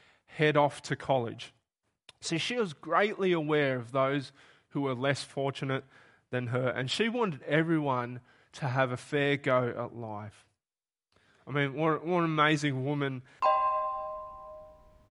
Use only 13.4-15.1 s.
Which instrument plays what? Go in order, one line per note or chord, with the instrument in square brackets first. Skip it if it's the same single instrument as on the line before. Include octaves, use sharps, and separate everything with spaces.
[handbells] D#5 G5 B5 C6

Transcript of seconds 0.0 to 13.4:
head off to college. See, she was greatly aware of those who were less fortunate than her, and she wanted everyone to have a fair go at life. I mean, what, what an amazing woman